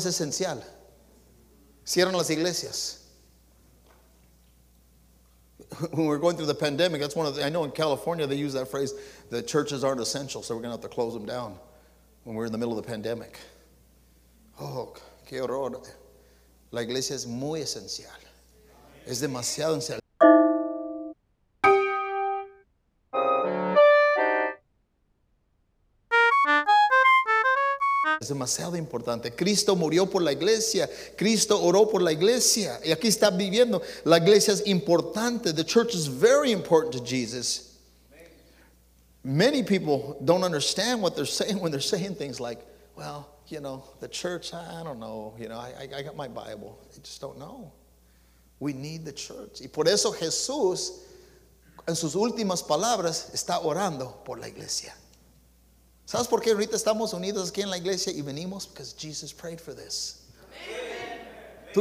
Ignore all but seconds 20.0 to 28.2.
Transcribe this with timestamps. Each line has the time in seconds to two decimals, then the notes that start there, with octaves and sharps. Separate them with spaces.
20.21 D#4 E4 C5 D#5 E5 D6
21.64 G4 G5 D#6 C#7 D7
23.13 C2 C#3 C4 D#6
23.43 D2 F#3
23.75 D5
24.16 D4 D#4 F#4 G4 C5 D5
26.12 A#4
26.31 C#6
26.46 D4
26.67 G#5
26.91 C5
27.05 C6
27.27 A4
27.44 C5
27.56 C#5
27.81 C#6
28.05 D#4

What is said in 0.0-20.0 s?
esencial. Cierran las iglesias. When we're going through the pandemic, that's one of the, I know in California they use that phrase, the churches aren't essential, so we're going to have to close them down when we're in the middle of the pandemic. Oh, qué horror. La iglesia es muy esencial. Es demasiado esencial,